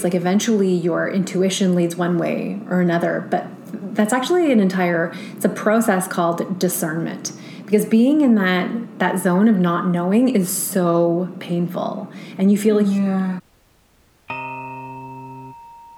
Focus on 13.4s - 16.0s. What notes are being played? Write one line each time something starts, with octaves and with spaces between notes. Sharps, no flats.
C3 D#5 A#5 E7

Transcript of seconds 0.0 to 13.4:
Like eventually your intuition leads one way or another but that's actually an entire it's a process called discernment because being in that that zone of not knowing is so painful and you feel like Yeah.